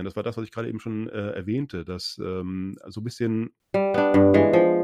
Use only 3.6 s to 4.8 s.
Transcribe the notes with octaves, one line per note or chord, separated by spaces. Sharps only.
G3
B3 D4
G2
E3 G#3
F3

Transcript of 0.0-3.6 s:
Das war das, was ich gerade eben schon äh, erwähnte, dass ähm, so ein bisschen